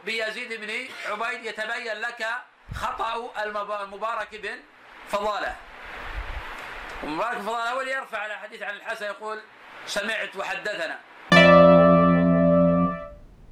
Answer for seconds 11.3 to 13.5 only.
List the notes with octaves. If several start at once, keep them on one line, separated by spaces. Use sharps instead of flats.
F2 D5 E5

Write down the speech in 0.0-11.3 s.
بيزيد بن عبيد يتبين لك خطأ المب- المبارك بن فضالة. ومبارك هو اللي يرفع على حديث عن الحسن يقول سمعت وحدثنا.